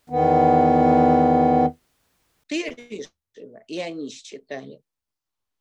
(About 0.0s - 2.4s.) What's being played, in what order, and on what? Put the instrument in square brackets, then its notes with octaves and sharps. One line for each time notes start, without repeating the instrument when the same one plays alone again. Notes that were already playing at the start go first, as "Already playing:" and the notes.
[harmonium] E2 D#3 B3